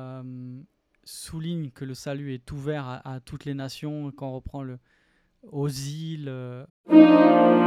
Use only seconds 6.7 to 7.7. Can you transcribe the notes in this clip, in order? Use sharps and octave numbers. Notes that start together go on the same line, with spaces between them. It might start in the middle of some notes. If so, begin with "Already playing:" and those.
F3 A#3 D4 D#4